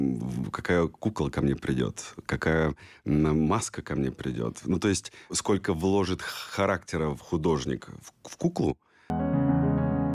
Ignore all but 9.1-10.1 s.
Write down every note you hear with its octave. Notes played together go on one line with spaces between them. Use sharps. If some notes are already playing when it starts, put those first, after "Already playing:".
Already playing: E2 G#3 F#5
C#4
C#3
E2
G#3
C#4
C#3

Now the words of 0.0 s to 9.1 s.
какая кукла ко мне придет? Какая маска ко мне придет? Ну, то есть, сколько вложит характера в художник в, в куклу,